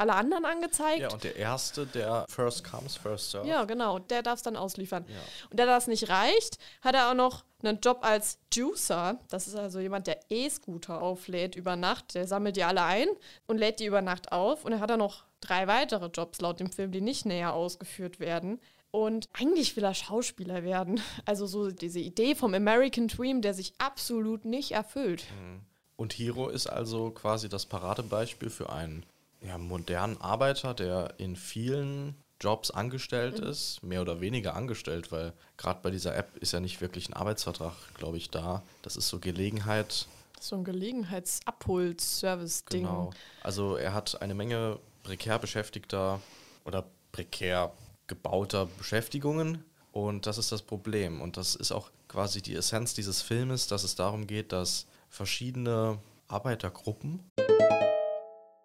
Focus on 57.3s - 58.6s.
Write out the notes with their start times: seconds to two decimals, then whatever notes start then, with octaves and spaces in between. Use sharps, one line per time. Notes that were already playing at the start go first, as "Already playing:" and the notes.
57.38 C5
57.49 A4
57.59 E5
57.70 G#5
57.81 D#5